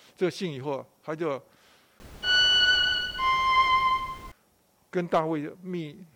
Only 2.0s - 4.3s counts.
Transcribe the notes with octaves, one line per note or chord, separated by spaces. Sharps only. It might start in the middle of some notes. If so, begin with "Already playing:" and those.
F#6
C6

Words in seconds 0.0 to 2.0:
这信以后，他就